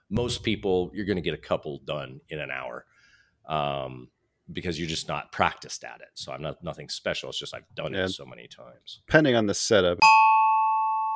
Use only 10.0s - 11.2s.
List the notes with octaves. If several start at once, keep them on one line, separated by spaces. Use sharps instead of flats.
A5 C#6 E7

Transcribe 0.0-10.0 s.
Most people you're going to get a couple done in an hour. Um because you're just not practiced at it. So I'm not nothing special. It's just I've done Yeah. it so many times. depending on the setup.